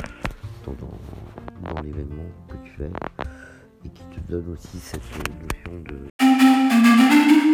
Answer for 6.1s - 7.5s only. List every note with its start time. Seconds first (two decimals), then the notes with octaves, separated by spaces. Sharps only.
6.20 C4
6.39 C4
6.70 A#3
6.84 A#3
6.98 C4
7.10 D4
7.28 D#4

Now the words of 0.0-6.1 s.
dans, l'événement que tu fais et qui te donne aussi cette notion